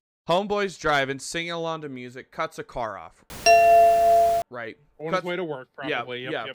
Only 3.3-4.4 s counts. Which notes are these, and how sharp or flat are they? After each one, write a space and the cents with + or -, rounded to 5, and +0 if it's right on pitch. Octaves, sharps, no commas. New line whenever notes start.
A4 +0 F5 -40